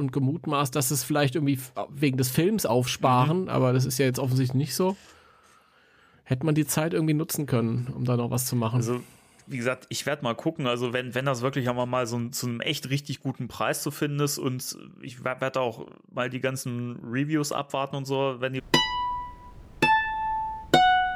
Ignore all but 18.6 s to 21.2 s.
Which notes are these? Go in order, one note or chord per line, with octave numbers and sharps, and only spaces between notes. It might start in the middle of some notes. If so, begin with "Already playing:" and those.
B5
A5
F#5